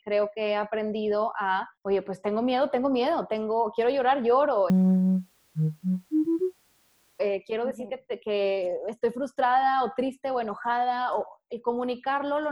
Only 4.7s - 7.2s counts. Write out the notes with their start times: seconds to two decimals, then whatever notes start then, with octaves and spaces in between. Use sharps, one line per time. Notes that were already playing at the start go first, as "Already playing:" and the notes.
Already playing: F#3
5.56 D#3
5.84 F#3
6.12 D#4
6.26 E4
6.40 F#4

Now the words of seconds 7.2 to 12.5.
eh, quiero decir que, que, estoy frustrada o triste o enojada o el comunicarlo lo